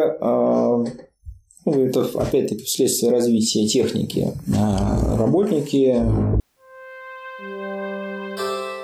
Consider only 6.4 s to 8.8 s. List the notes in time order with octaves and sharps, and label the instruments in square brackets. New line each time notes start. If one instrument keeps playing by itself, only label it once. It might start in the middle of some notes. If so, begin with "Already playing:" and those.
[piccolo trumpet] C5
[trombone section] G3
[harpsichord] G4 A4 C5 [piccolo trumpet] E5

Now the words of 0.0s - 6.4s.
а, ну, это опять-таки вследствие развития техники, а, работники